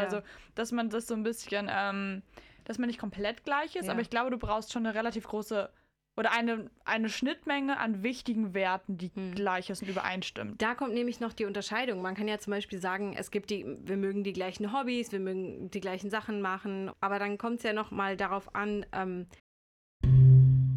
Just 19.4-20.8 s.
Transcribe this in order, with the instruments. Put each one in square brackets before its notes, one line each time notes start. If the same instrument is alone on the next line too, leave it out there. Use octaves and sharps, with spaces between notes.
[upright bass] C3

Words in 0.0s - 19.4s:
Also, dass man das so ein bisschen, ähm, dass man nicht komplett gleich ist, aber ich glaube, du brauchst schon eine relativ große oder eine, eine Schnittmenge an wichtigen Werten, die hm. gleich ist und übereinstimmt. Da kommt nämlich noch die Unterscheidung. Man kann ja zum Beispiel sagen, es gibt die, wir mögen die gleichen Hobbys, wir mögen die gleichen Sachen machen, aber dann kommt es ja noch mal darauf an, ähm,